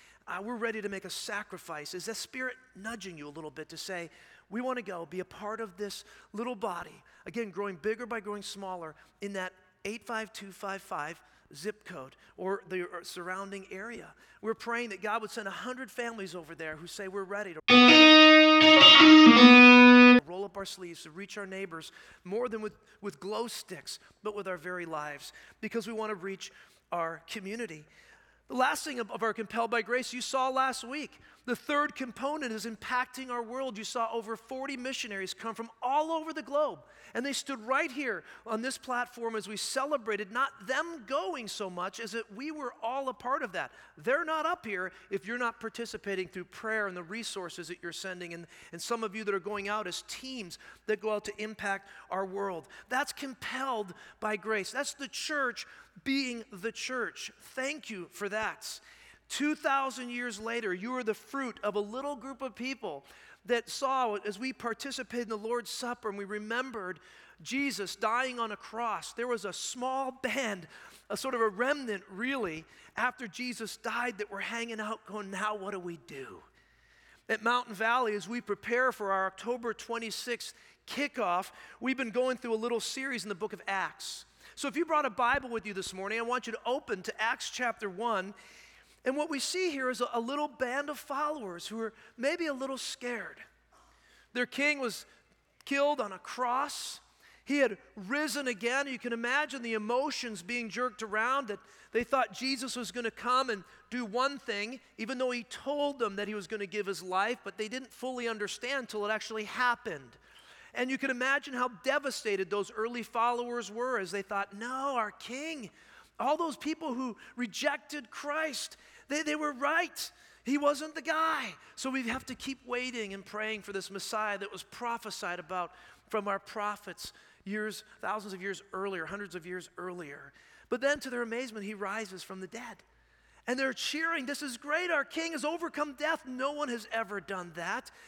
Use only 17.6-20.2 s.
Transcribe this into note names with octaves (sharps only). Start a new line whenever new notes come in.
B3
D#4
D#4
C#4
D#4
C#4
D#4
A#3
B3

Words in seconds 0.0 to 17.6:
uh, we're ready to make a sacrifice? Is that spirit nudging you a little bit to say, we want to go be a part of this little body, again, growing bigger by growing smaller in that 85255 zip code or the surrounding area. We're praying that God would send 100 families over there who say we're ready to